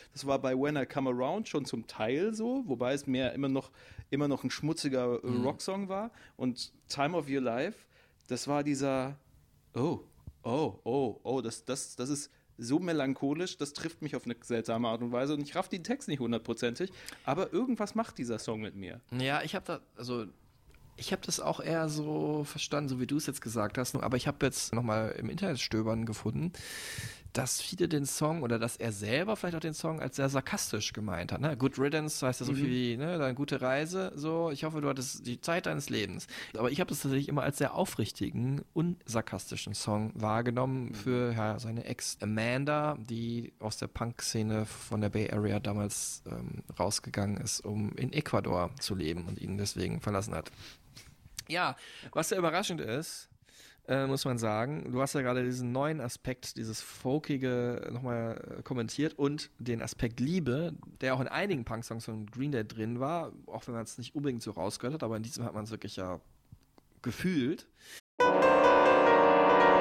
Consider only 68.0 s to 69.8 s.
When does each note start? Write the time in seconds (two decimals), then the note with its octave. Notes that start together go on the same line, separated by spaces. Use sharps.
68.20 F#2 D#3 F#3 A3 D4 B4
68.42 C5
68.64 B4
68.86 C5
69.06 A#4
69.49 B4
69.60 A#4